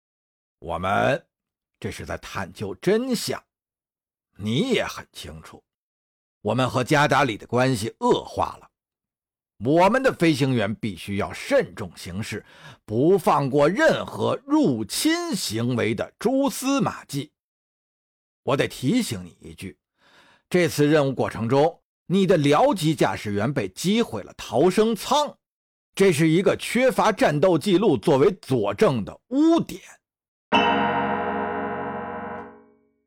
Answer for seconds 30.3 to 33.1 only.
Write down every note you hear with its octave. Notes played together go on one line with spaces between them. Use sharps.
F#1 C#2 A#5 E7 F#7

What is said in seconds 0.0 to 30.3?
我们这是在探究真相，你也很清楚，我们和加达里的关系恶化了。我们的飞行员必须要慎重行事，不放过任何入侵行为的蛛丝马迹。我得提醒你一句，这次任务过程中，你的僚机驾驶员被击毁了逃生舱。这是一个缺乏战斗记录作为佐证的污点，